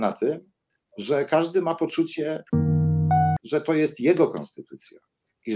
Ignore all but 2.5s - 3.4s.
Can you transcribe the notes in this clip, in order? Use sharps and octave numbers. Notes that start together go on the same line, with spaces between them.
F#2 D#3 A#3
F#5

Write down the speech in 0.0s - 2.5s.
na tym, że każdy ma poczucie,